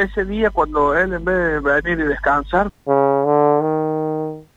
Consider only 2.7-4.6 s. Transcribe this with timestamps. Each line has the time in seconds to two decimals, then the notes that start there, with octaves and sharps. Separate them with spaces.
2.88 C#3
3.25 D3
3.62 D#3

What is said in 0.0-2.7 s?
ese día cuando él en vez de venir y descansar